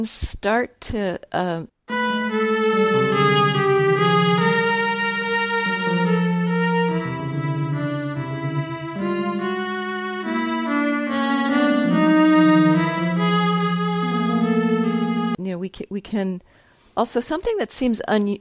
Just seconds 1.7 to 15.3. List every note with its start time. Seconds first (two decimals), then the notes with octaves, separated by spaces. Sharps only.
1.90 A3 B4
2.10 G#3
2.32 A4
2.73 G3
2.84 F#3
2.94 C3
3.04 C#3
3.15 D3 G#4
3.56 C#3 G4
3.78 D#3
3.88 E3
3.99 F3 G#4
4.41 G3 A#4
5.24 A#4
5.66 F#3
5.87 F3
6.07 A4
6.49 A#4
6.91 E3 E4
7.05 C3
7.20 C#3
7.33 D3 E4
7.54 C#3
7.75 D4
8.17 C3 E4
8.31 C#3
8.45 D3
8.96 G3
9.00 G#3 F4
9.42 F#4
10.26 A#3 E4
10.68 D4
11.10 A#3 C#4
11.30 B3
11.46 C4
11.52 B3 D4
11.65 A3
11.72 G#3
11.85 F3
11.93 F#3 D#4
12.35 F3
12.45 D#3
12.56 D#3
12.67 D#3
12.77 E3 E4
12.98 F3
13.19 G#4
13.60 G#4
14.03 B3
14.12 A#3
14.20 A3
14.29 A#3
14.44 A4
14.86 G#4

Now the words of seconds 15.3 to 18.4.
you know, we can, we can also something that seems un-